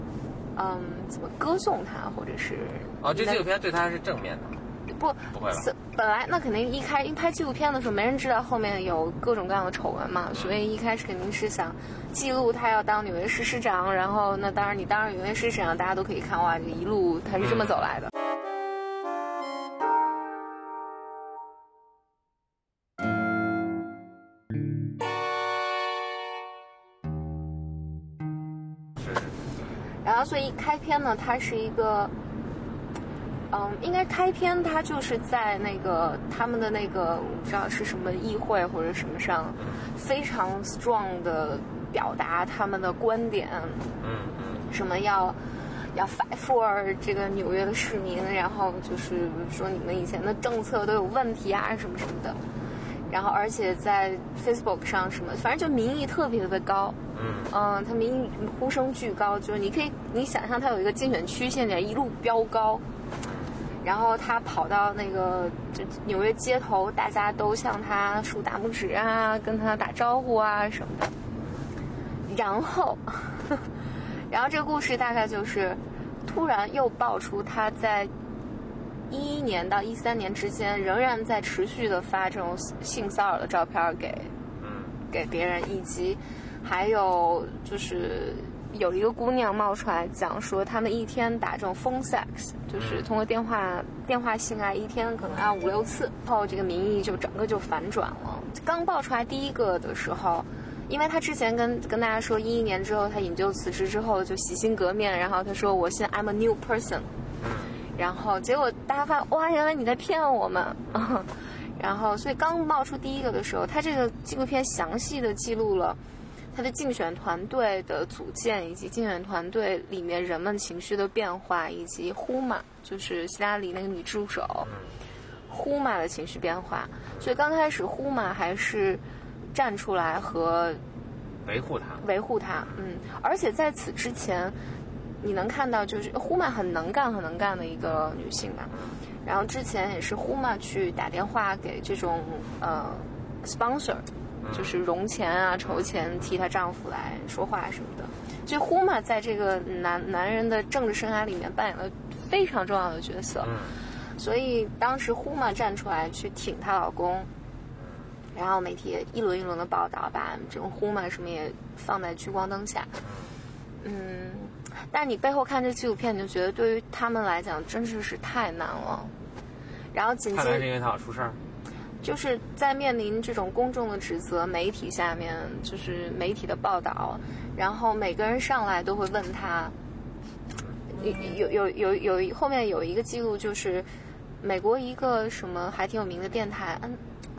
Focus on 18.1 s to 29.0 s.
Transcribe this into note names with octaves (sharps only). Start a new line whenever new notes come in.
D4 E4 G#4 C#5 D#5
G4
D4 F4
C#4 C6
D#4 G4 A4 A#4
F#2 A2 F5
A2 D3
F#4 A#4 D5 A5 A#5
D#2
D#3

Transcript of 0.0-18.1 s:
嗯，怎么歌颂他，或者是哦，这纪录片对他是正面的。不本来那肯定一开因为拍纪录片的时候，没人知道后面有各种各样的丑闻嘛，所以一开始肯定是想记录他要当纽约市市长，然后那当然你当上纽约市市长，大家都可以看哇，这一路他是这么走来的。